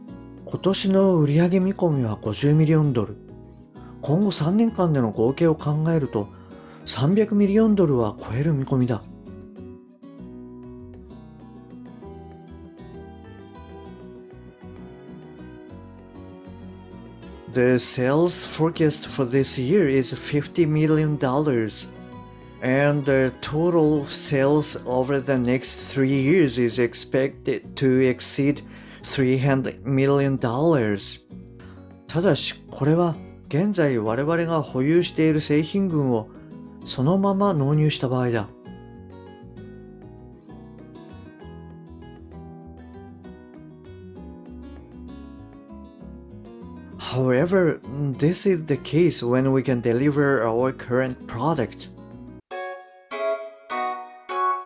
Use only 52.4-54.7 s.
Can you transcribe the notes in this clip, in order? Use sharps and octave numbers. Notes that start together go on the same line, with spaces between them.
F#4 C#5 G#5
C#4 E4 G#4
B3 D#4 F#4
F#4 C#5 E5 G#5